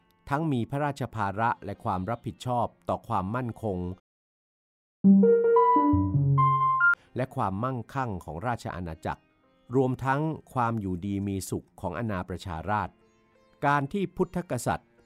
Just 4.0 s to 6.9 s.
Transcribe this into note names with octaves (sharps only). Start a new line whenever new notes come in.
G3
A#4
A#4
B5
D4
F#2
C#3
C6
C6
F6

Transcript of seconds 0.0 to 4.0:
ทั้งมีพระราชภาระและความรับผิดชอบต่อความมั่นคง